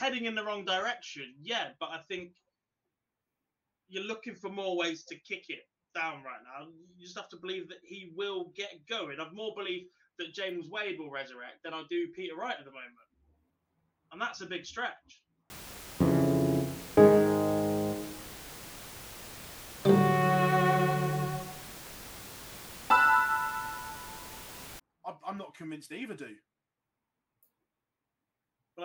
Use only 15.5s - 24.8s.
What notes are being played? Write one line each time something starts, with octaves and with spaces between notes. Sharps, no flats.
F2 C#3 E3
G#2 D#3 G#3
A1 D3 F#3 G3 F#4
A5 B5 E6 F#6